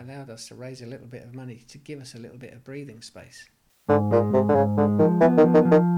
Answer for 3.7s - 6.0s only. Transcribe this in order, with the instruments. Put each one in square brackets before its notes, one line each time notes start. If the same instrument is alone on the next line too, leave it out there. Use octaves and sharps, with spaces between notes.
[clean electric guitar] G#2 [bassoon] D3
[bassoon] A#2 [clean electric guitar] G#3
[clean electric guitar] G#2 [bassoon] C3
[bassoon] D3
[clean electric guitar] G#2 [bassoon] C#3
[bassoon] D3 [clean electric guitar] G#3
[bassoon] D#3 [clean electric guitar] F3
[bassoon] E3 [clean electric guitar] B3
[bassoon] D#3
[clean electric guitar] F3
[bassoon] D#3
[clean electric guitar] F3
[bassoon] D#3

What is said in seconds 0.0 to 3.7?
allowed us to raise a little bit of money to give us a little bit of breathing space.